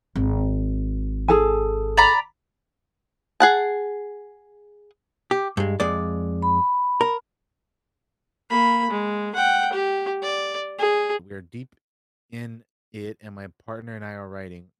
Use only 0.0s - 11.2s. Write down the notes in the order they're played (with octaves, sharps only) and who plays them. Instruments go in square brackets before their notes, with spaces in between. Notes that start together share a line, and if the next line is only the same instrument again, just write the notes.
[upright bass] G#1
[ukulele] G#4 A4 G#5
[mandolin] D5 A#5 B5
[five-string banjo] G#4 F#5 A5
[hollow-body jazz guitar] G4
G2 G#3
F2 G#3 D5
[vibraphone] B5
[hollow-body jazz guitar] A#4
[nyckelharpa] A#3 B5
G#3
F#5 G5
G4
D5
G#4